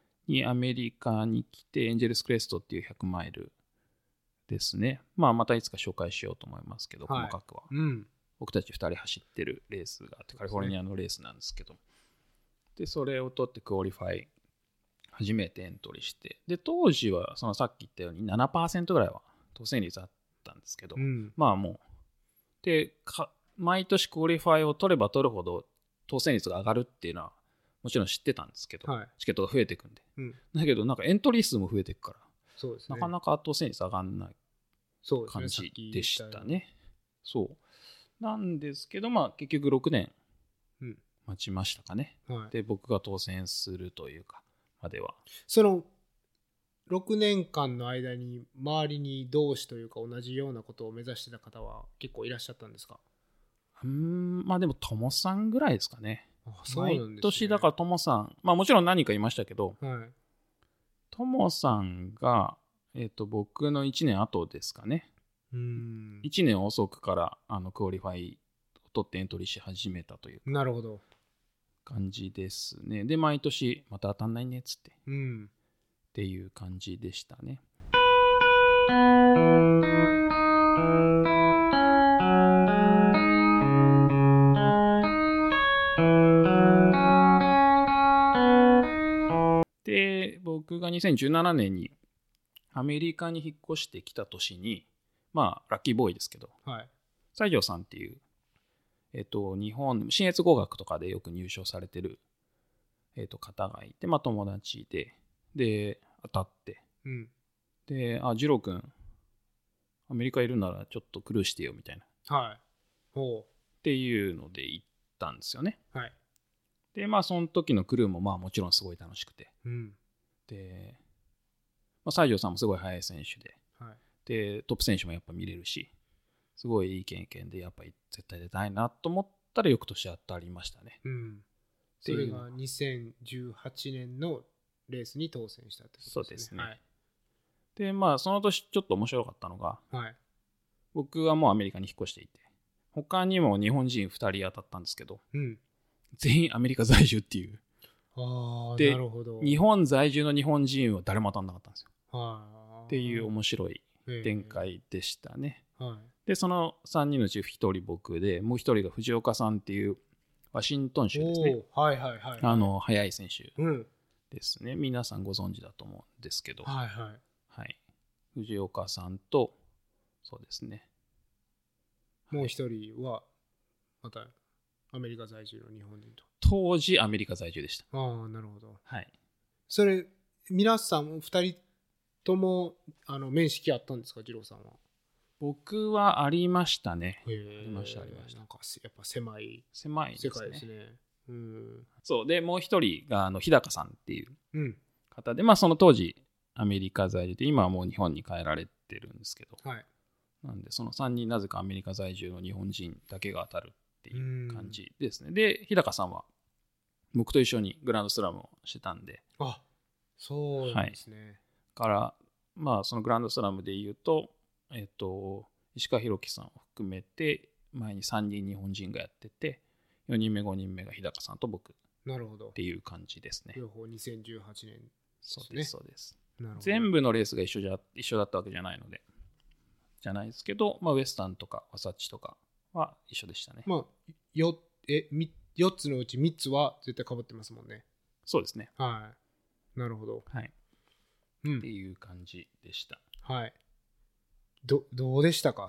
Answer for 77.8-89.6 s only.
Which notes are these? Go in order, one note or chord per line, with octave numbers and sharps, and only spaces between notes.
B4
B4
B3
E3
D#4
D#4
E3
E4
C#4
F#3
G#3
D#4
C#3
C#3
G#3
D#4
C#5
E3
F#3
C#4
C#4
C#4
B3
D#4
E3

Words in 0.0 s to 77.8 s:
にアメリカに来て、エンジェルスクレストっていう100マイル ですね。まあ、またいつか紹介しようと思いますけど、はい細かくは。うん。僕たち2人走ってるレースがあって、カリフォルニアのレースなんですけど。で、それを取ってクオリファイ初めてエントリーして。で、当時は、そのさっき言ったように7%ぐらいは当選率あっ たんですけど、うん。まあもう、で、か毎年クオリファイを取れば取るほど当選率が上がるっていうのはもちろん知ってたんですけど、はい。チケットが増えていくんで。うん。だけどなんかエントリー数も増えていくから、そうですね。なかなか当選率上がんない感じでしたね。そう。なんですけど、まあ結局6年 うん待ちましたかね。はい。で、僕が当選するというか、までは。その、6年間の間に周りに同志というか同じようなことを目指してた方は結構いらっしゃったんですか？うーん、まあでも、ともさんぐらいですかね。あそうなんです、ね、毎年だからともさん、まあもちろん何人かいましたけど、ら。はい。ともさんが、えっ、と、僕の1年後ですかね。うーん。1年遅くから、あの、クオリファイ を取ってエントリーし始めたというなるほど。感じですね。で、毎年、また当たんないね、っつって、っうん。ていう感じでしたね。